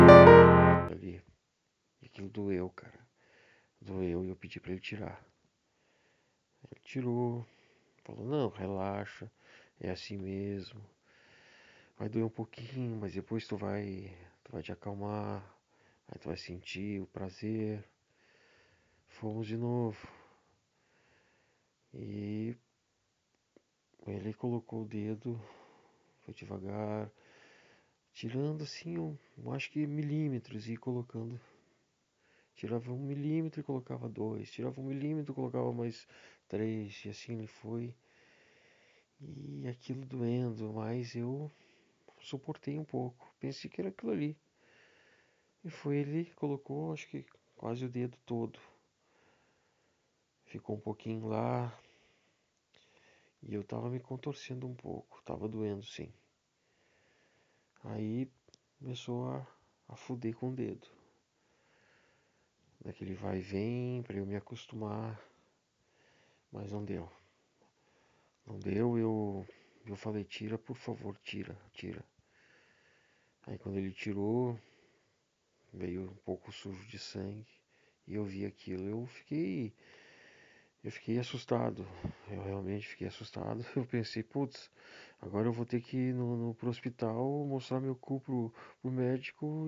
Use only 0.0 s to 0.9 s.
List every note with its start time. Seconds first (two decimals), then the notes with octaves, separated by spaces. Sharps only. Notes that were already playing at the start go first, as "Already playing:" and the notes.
Already playing: F2 C3 F3 G#3
0.08 D5
0.27 A#4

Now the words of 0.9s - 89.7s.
ali. E aquilo doeu, cara. Doeu e eu pedi para ele tirar. Ele tirou, falou: Não, relaxa, é assim mesmo. Vai doer um pouquinho, mas depois tu vai, tu vai te acalmar. Aí tu vai sentir o prazer. Fomos de novo. E ele colocou o dedo, foi devagar, tirando assim, um, acho que milímetros e colocando. Tirava um milímetro e colocava dois, tirava um milímetro e colocava mais três, e assim ele foi. E aquilo doendo, mas eu suportei um pouco. Pensei que era aquilo ali. E foi ele colocou, acho que quase o dedo todo. Ficou um pouquinho lá. E eu tava me contorcendo um pouco, tava doendo sim. Aí começou a, a fuder com o dedo. Daquele vai e vem para eu me acostumar. Mas não deu. Não deu, eu, eu falei, tira, por favor, tira, tira. Aí quando ele tirou, veio um pouco sujo de sangue. E eu vi aquilo, eu fiquei. Eu fiquei assustado. Eu realmente fiquei assustado. Eu pensei, putz, agora eu vou ter que ir no, no pro hospital mostrar meu cu pro, pro médico